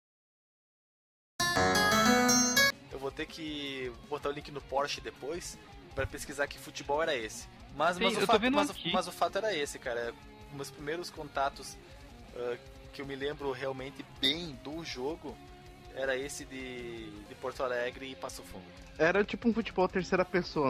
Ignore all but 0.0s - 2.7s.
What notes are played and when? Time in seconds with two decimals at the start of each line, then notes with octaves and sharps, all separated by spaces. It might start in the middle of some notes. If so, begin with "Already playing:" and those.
1.40 F4
1.56 F#2
1.75 G#4
1.92 A3
2.06 B3
2.29 F5
2.57 C#5